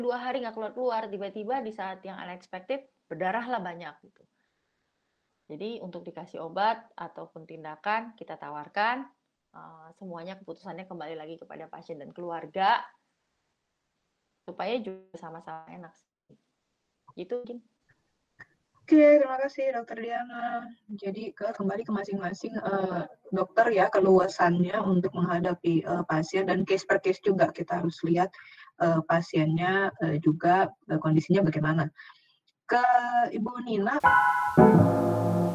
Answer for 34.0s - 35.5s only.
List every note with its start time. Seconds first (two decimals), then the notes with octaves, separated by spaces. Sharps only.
34.04 G#5 B5 C6 E6 F#6
34.57 F#3 G#3 B3 A4
34.74 A1 F3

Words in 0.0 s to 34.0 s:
dua hari nggak keluar keluar, tiba-tiba di saat yang unexpected berdarahlah banyak gitu. Jadi untuk dikasih obat ataupun tindakan kita tawarkan uh, semuanya keputusannya kembali lagi kepada pasien dan keluarga supaya juga sama-sama enak. Gitu mungkin. Oke, terima kasih Dokter Diana. Jadi ke kembali ke masing-masing uh, dokter ya keluasannya untuk menghadapi uh, pasien dan case per case juga kita harus lihat uh, pasiennya uh, juga uh, kondisinya bagaimana. Ke Ibu Nina,